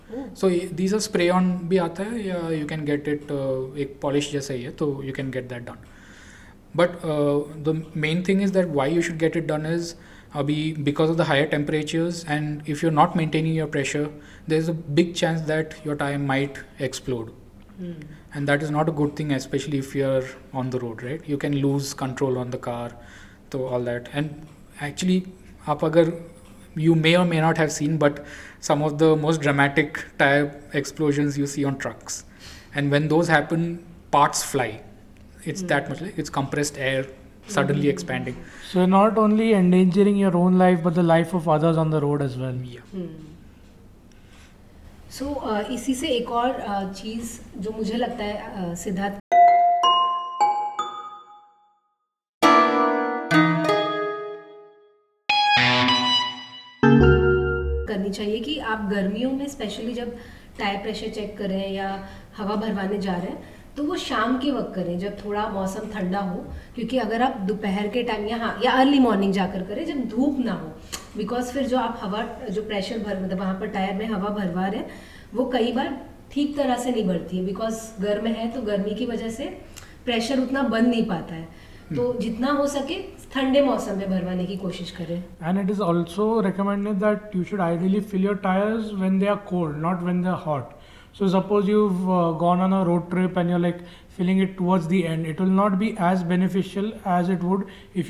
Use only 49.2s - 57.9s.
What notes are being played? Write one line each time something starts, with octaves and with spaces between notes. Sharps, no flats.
F5
F#5
C6
G#5
D#6
A#3 B3 D4 E4
E3 D#4
G#4 D#5
G#5
B2
B5
C#3 A#3 G#4 A5 E6 G6
C#2 F#4 A#4 F6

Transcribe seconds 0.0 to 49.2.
Oh. So these are spray on भी आता है या you can get it uh, एक polish जैसा ही है तो you can get that done. But uh, the main thing is that why you should get it done is abhi because of the higher temperatures and if you're not maintaining your pressure, there's a big chance that your tire might explode. Mm. And that is not a good thing, especially if you're on the road, right? You can lose control on the car, so all that. And actually, आप अगर you may or may not have seen, but some of the most dramatic tire explosions you see on trucks. And when those happen, parts fly. It's mm. that much like it's compressed air Suddenly mm. expanding. So not only endangering your own life, but the life of others on the road as well. Yeah. Mm. So so, uh, इसी से एक और uh, चीज़ जो मुझे लगता है uh, Siddharth